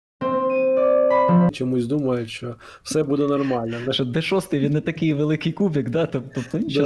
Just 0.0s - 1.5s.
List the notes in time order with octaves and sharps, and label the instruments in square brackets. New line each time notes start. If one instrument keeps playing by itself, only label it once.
[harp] C4
D#7
D5
B5
F3